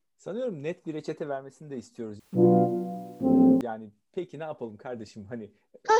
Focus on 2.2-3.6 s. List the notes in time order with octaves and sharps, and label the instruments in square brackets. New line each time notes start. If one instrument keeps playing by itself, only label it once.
[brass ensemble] B2 F#3 B3 D4 F4
A#1 A#2 F#3 A3 C4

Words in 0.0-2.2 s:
Sanıyorum net bir reçete vermesini de istiyoruz.